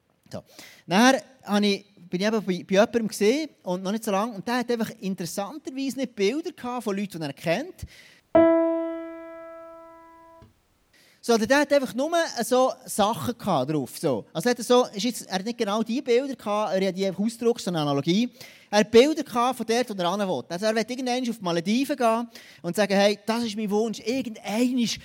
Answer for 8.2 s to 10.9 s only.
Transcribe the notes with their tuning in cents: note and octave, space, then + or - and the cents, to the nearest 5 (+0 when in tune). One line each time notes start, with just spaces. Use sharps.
E4 +0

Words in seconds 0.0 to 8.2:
So. Nachher habe ich bin ich eben bei, bei jemandem gesehen und noch nicht so lange und der hat einfach interessanterweise nicht Bilder gehabt von Leuten, die er kennt,